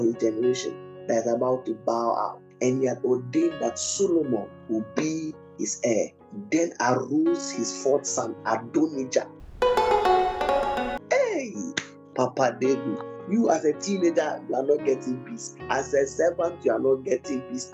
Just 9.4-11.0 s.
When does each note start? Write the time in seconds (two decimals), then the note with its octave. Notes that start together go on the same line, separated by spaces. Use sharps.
9.62 B4
9.77 A4
9.91 G#4
10.05 F#4
10.41 D4
10.49 C#4
10.63 C#4
10.77 B3